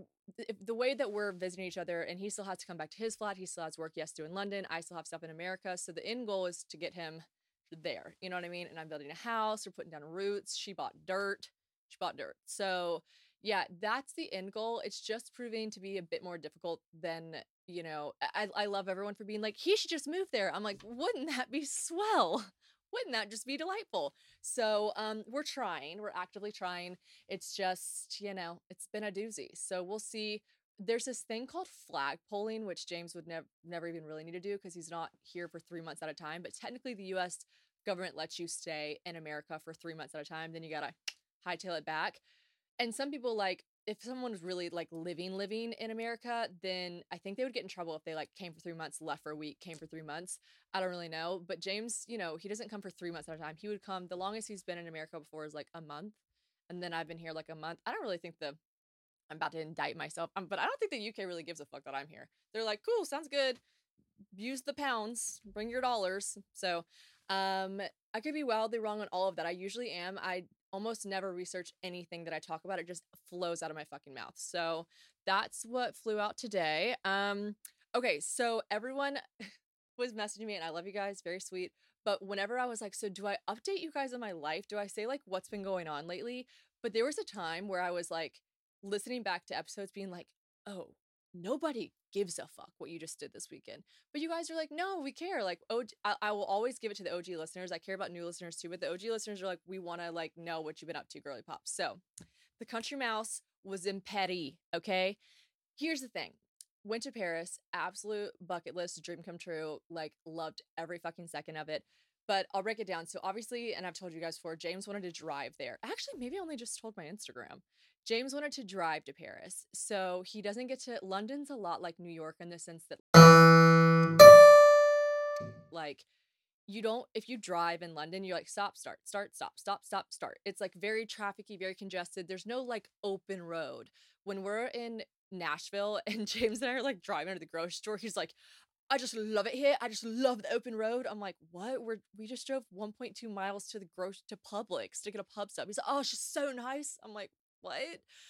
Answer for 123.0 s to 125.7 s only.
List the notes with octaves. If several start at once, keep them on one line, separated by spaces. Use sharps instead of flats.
E3
D5